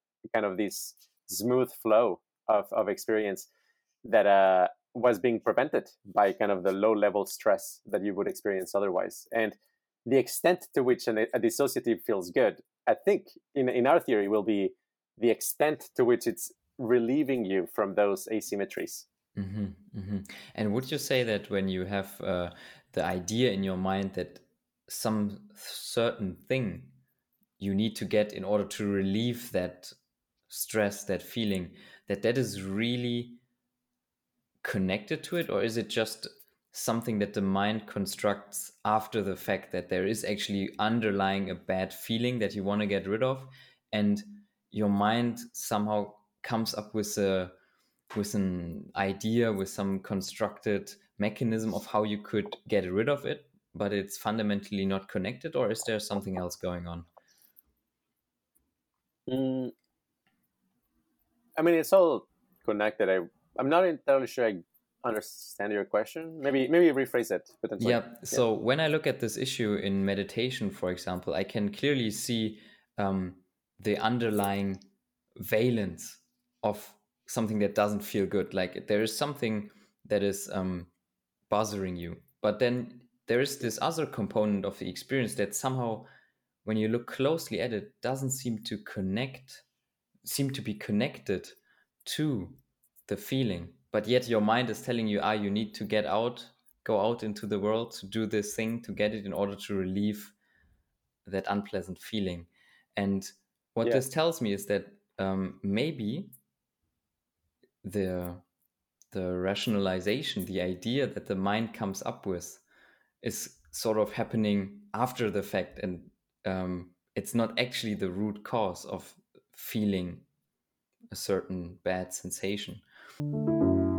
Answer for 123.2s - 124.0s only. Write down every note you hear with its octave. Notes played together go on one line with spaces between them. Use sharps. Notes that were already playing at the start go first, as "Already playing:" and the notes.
Already playing: D3
A3
E4
F#2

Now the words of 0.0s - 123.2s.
kind of this smooth flow of, of experience that uh, was being prevented by kind of the low level stress that you would experience otherwise. And the extent to which an, a dissociative feels good i think in, in our theory will be the extent to which it's relieving you from those asymmetries. Mm-hmm, mm-hmm. And would you say that when you have uh, the idea in your mind that some certain thing you need to get in order to relieve that stress, that feeling, that that is really connected to it, or is it just something that the mind constructs after the fact that there is actually underlying a bad feeling that you want to get rid of, and your mind somehow comes up with a with an idea with some constructed mechanism of how you could get rid of it but it's fundamentally not connected or is there something else going on? Mm, i mean it's all connected. I i'm not entirely sure i understand your question. Maybe maybe rephrase it yeah, yeah. So when i look at this issue in meditation for example i can clearly see um, the underlying valence of something that doesn't feel good. Like there is something that is um, bothering you, but then there is this other component of the experience that somehow, when you look closely at it, doesn't seem to connect, seem to be connected to the feeling. But yet your mind is telling you, ah, you need to get out, go out into the world to do this thing to get it in order to relieve that unpleasant feeling. And what yeah. this tells me is that um, maybe the the rationalization, the idea that the mind comes up with, is sort of happening after the fact, and um, it's not actually the root cause of feeling a certain bad sensation.